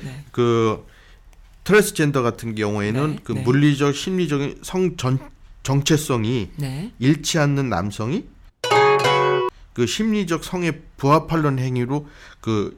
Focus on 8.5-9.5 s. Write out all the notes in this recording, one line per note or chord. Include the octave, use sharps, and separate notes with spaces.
B4
C#3 F#3 D#4 G#4
G#4
C#3 F#3 F#4 B4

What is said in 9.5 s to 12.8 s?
그 심리적 성에 부합하는 행위로 그